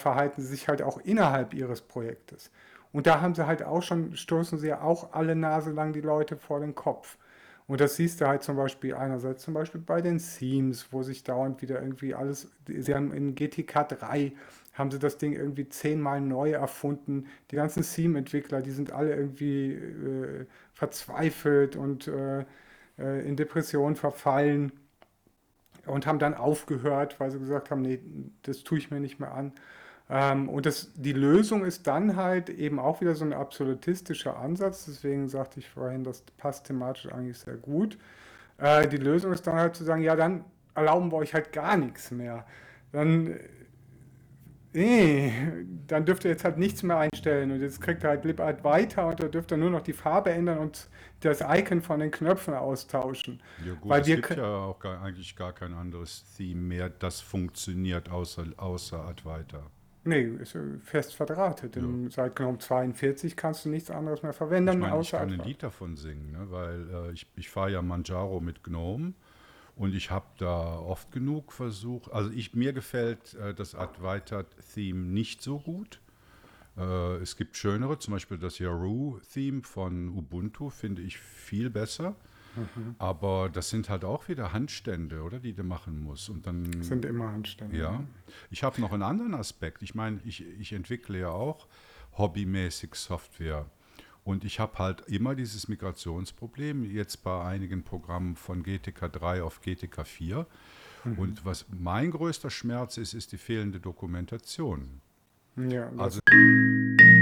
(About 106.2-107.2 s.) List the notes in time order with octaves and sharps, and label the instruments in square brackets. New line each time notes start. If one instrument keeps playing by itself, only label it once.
[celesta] G#6
[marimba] A#2 G#3 C4 D#4 [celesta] A#6
[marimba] A#2 F3 G#3 [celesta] A#6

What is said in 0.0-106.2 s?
verhalten sie sich halt auch innerhalb ihres Projektes. Und da haben sie halt auch schon, stoßen sie ja auch alle Nase lang die Leute vor den Kopf. Und das siehst du halt zum Beispiel einerseits zum Beispiel bei den Themes, wo sich dauernd wieder irgendwie alles, sie haben in GTK 3 haben sie das Ding irgendwie zehnmal neu erfunden. Die ganzen Theme-Entwickler, die sind alle irgendwie äh, verzweifelt und äh, äh, in Depression verfallen und haben dann aufgehört, weil sie gesagt haben, nee, das tue ich mir nicht mehr an. Ähm, und das, die Lösung ist dann halt eben auch wieder so ein absolutistischer Ansatz. Deswegen sagte ich vorhin, das passt thematisch eigentlich sehr gut. Äh, die Lösung ist dann halt zu sagen, ja, dann erlauben wir euch halt gar nichts mehr. Dann, nee, dann dürft ihr jetzt halt nichts mehr einstellen und jetzt kriegt ihr halt LibArt weiter und da dürft ihr nur noch die Farbe ändern und das Icon von den Knöpfen austauschen. Ja gut, Weil es wir gibt ja auch gar, eigentlich gar kein anderes Theme mehr, das funktioniert außer, außer Advaita. Nee, ist fest verdrahtet. Im, Seit GNOME 42 kannst du nichts anderes mehr verwenden, Ich meine, ich kann ein Advaita. Lied davon singen, ne? weil äh, ich, ich fahre ja Manjaro mit Gnome und ich habe da oft genug versucht, also ich, mir gefällt äh, das Advaita-Theme nicht so gut. Äh, es gibt schönere, zum Beispiel das Yaru-Theme von Ubuntu finde ich viel besser. Mhm. Aber das sind halt auch wieder Handstände, oder, die du machen musst. Und dann Sind immer Handstände. ja, ich habe noch einen anderen Aspekt. Ich meine, ich, ich entwickle ja auch hobbymäßig Software. Und ich habe halt immer dieses Migrationsproblem, jetzt bei einigen Programmen von GTK 3 auf GTK 4. Und was mein größter Schmerz ist, ist die fehlende Dokumentation. Ja, das Also